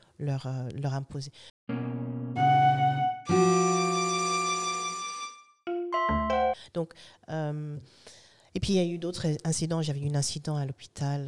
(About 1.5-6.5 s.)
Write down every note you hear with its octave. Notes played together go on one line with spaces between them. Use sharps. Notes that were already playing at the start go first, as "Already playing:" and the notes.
B2 A#3 C#4
A#2 C#3 F#5
F3 F#4 D6
F4
E5 C6
D2 A3
C5 E5 F#5 G5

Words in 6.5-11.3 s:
Donc, euh, et puis il y a eu d'autres incidents. J'avais eu un incident à l'hôpital.